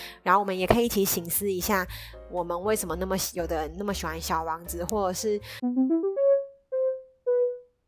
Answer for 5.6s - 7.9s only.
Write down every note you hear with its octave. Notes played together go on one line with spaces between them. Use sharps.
B3
C4
E4
G4
C#5
C5
B4